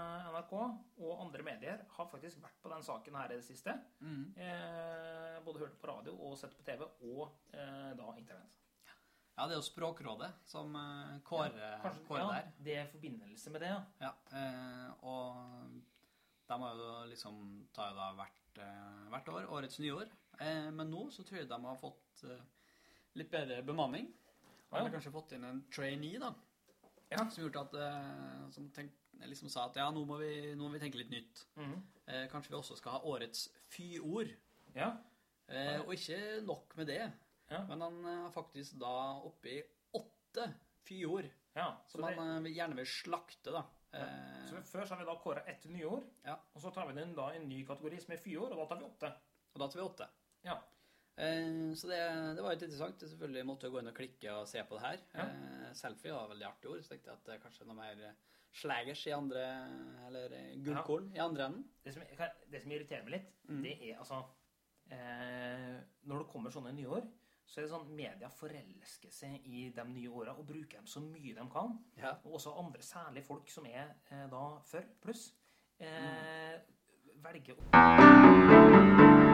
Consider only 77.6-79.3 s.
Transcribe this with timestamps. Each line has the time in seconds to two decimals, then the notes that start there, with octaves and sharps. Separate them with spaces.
77.73 E2
77.98 C3 G3 D4
78.23 F#2
78.48 D3 A3 E4
78.73 G2
78.98 D3 A3 E4